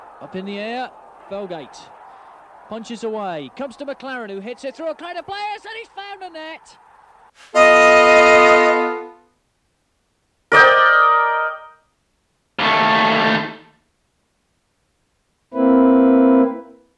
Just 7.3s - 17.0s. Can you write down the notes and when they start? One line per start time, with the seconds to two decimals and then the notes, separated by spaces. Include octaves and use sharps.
7.55 B3 F4 A4 D#5
10.52 A#4 D5 D#5 G5
12.59 D#2 A3
15.54 A#3 C4 E4 B4